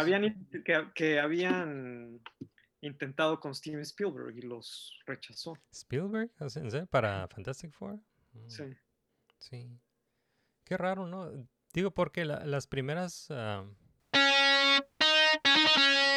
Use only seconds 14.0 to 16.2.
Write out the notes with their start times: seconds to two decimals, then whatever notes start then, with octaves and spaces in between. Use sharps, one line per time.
14.15 C#4
15.01 D#4
15.45 C#4
15.56 D#4
15.66 D#4
15.77 C#4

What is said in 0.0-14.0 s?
habían, in- que, que habían intentado con Steven Spielberg y los rechazó. Spielberg. ¿Para Fantastic Four? Mm, Sí. Sí. Qué raro, ¿no? Digo, porque la- las primeras ah,